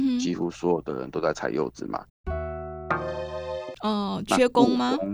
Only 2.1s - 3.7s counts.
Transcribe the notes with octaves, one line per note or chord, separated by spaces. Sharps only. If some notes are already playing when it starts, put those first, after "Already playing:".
D#2 F#4 E5
A#2 D#3 F3 C5 D#5 A5